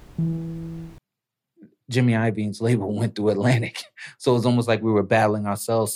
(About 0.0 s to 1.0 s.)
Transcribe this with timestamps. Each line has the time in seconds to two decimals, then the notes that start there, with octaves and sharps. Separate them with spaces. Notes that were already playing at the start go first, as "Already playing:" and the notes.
0.18 E3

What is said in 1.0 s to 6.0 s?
Jimmy Iovine's label went through Atlantic. So it was almost like we were battling ourselves.